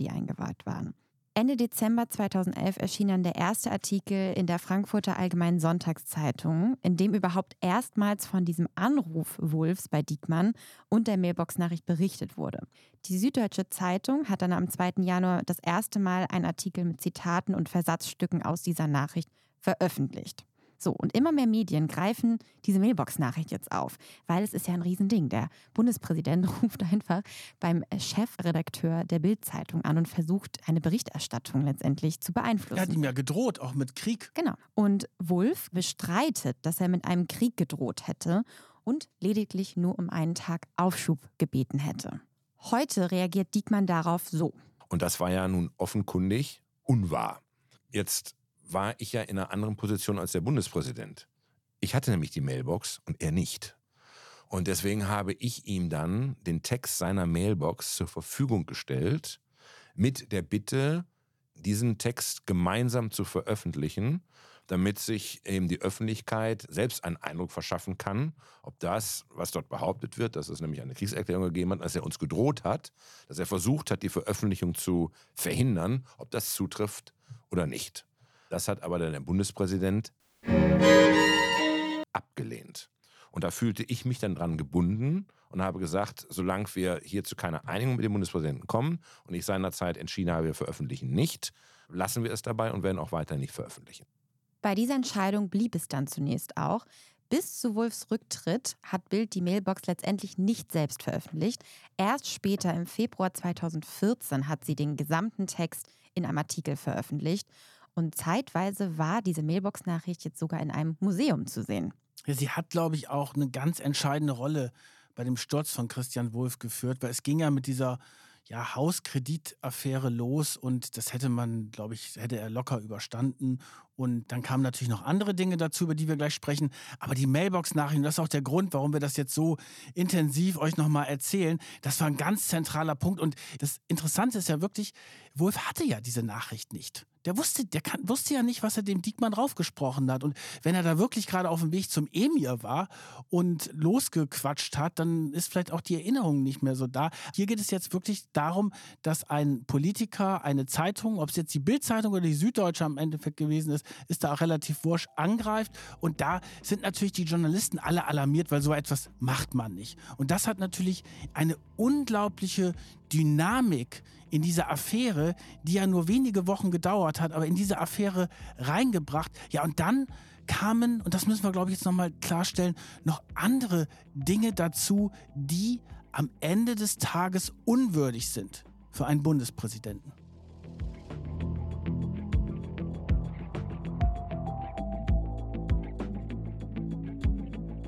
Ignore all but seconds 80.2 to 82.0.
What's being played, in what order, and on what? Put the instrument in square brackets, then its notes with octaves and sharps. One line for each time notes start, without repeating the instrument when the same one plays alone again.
[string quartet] D#2 A#2 F3 F#3 A#3
D#4 G#4 A#4 B4 C#5 C6
A#5 B5 F6
D#4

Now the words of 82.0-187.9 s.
abgelehnt. Und da fühlte ich mich dann dran gebunden und habe gesagt, solange wir hier zu keiner Einigung mit dem Bundespräsidenten kommen und ich seinerzeit entschieden habe, wir veröffentlichen nicht, lassen wir es dabei und werden auch weiter nicht veröffentlichen. Bei dieser Entscheidung blieb es dann zunächst auch. Bis zu Wolfs Rücktritt hat Bild die Mailbox letztendlich nicht selbst veröffentlicht. Erst später, im Februar 2014, hat sie den gesamten Text in einem Artikel veröffentlicht. Und zeitweise war diese Mailbox-Nachricht jetzt sogar in einem Museum zu sehen. Sie hat, glaube ich, auch eine ganz entscheidende Rolle bei dem Sturz von Christian Wulff geführt, weil es ging ja mit dieser ja, Hauskreditaffäre los und das hätte man, glaube ich, hätte er locker überstanden. Und dann kamen natürlich noch andere Dinge dazu, über die wir gleich sprechen. Aber die Mailbox-Nachrichten, das ist auch der Grund, warum wir das jetzt so intensiv euch nochmal erzählen. Das war ein ganz zentraler Punkt. Und das Interessante ist ja wirklich, Wolf hatte ja diese Nachricht nicht. Der wusste, der kann, wusste ja nicht, was er dem Diekmann raufgesprochen hat. Und wenn er da wirklich gerade auf dem Weg zum Emir war und losgequatscht hat, dann ist vielleicht auch die Erinnerung nicht mehr so da. Hier geht es jetzt wirklich darum, dass ein Politiker eine Zeitung, ob es jetzt die Bildzeitung oder die Süddeutsche am Endeffekt gewesen ist, ist da auch relativ wurscht, angreift. Und da sind natürlich die Journalisten alle alarmiert, weil so etwas macht man nicht. Und das hat natürlich eine unglaubliche Dynamik in diese Affäre, die ja nur wenige Wochen gedauert hat, aber in diese Affäre reingebracht. Ja, und dann kamen, und das müssen wir, glaube ich, jetzt nochmal klarstellen, noch andere Dinge dazu, die am Ende des Tages unwürdig sind für einen Bundespräsidenten.